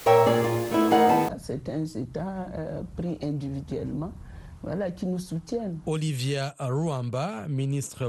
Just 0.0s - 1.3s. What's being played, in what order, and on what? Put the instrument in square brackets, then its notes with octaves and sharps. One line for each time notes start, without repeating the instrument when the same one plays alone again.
[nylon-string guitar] A#2 A#4 C#5 E5 G5
A#2 G#4 D5
F4
A3 B3 E4
D2 E3 D#4 G#4 A#4 F#5
D#3 B3 A5